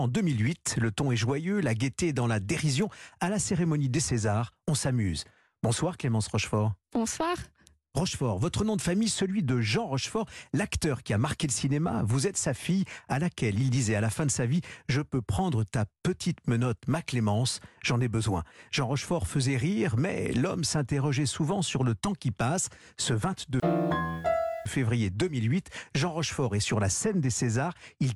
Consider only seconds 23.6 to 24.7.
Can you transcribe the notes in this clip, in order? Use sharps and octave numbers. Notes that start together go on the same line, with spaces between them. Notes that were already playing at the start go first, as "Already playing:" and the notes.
D#3 F3 D4 E4 F4
E2 C6 G#6
E5 F5